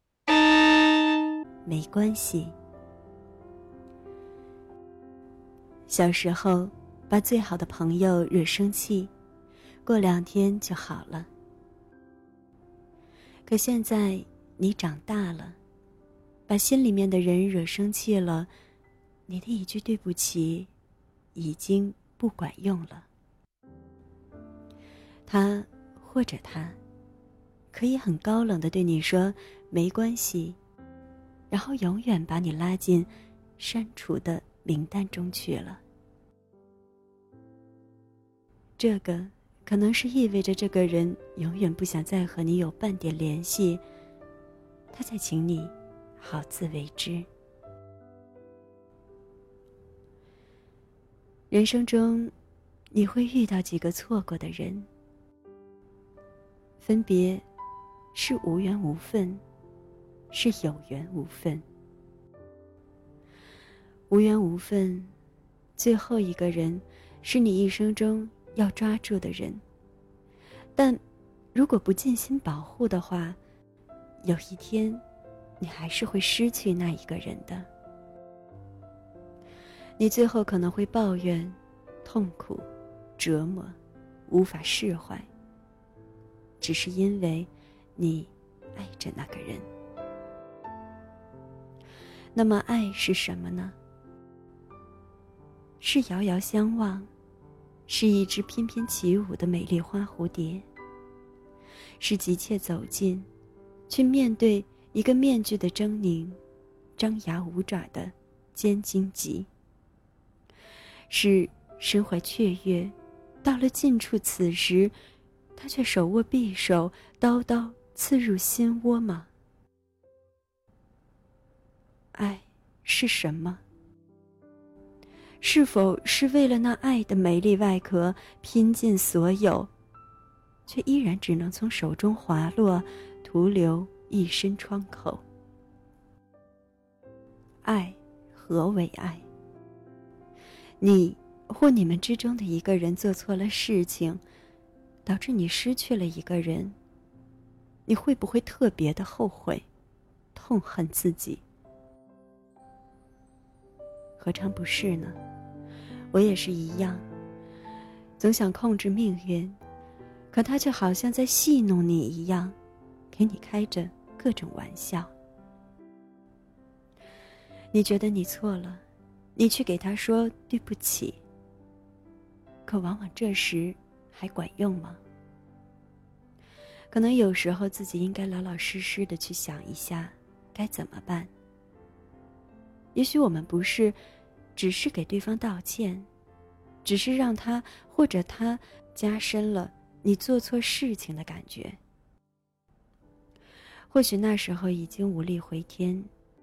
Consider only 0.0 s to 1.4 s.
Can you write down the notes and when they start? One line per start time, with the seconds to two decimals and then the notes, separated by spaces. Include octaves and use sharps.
0.28 D#4 A5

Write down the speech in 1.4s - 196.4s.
没关系。小时候，把最好的朋友惹生气，过两天就好了。可现在你长大了，把心里面的人惹生气了，你的一句对不起，已经不管用了。他或者他，可以很高冷的对你说没关系，然后永远把你拉进删除的名单中去了。这个。可能是意味着这个人永远不想再和你有半点联系，他在请你好自为之。人生中，你会遇到几个错过的人，分别是无缘无分，是有缘无分。无缘无分，最后一个人是你一生中。要抓住的人，但如果不尽心保护的话，有一天，你还是会失去那一个人的。你最后可能会抱怨、痛苦、折磨，无法释怀，只是因为你爱着那个人。那么，爱是什么呢？是遥遥相望。是一只翩翩起舞的美丽花蝴蝶。是急切走近，去面对一个面具的狰狞，张牙舞爪的尖荆棘。是身怀雀跃，到了近处，此时，他却手握匕首，刀刀刺入心窝吗？爱是什么？是否是为了那爱的美丽外壳拼尽所有，却依然只能从手中滑落，徒留一身疮口？爱何为爱？你或你们之中的一个人做错了事情，导致你失去了一个人，你会不会特别的后悔、痛恨自己？何尝不是呢？我也是一样，总想控制命运，可他却好像在戏弄你一样，给你开着各种玩笑。你觉得你错了，你去给他说对不起。可往往这时还管用吗？可能有时候自己应该老老实实的去想一下，该怎么办。也许我们不是。只是给对方道歉，只是让他或者他加深了你做错事情的感觉。或许那时候已经无力回天，